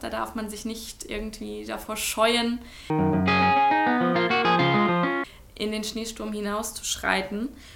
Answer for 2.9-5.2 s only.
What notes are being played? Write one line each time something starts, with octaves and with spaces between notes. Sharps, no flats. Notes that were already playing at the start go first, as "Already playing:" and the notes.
Already playing: D#3
F#2
F#2
C#4 G#4
C#4
C#4
D#4
B3
F3
A#3 F4
A#3 F#4
F3 G#4
C#3 F4
G#3
F3
C#4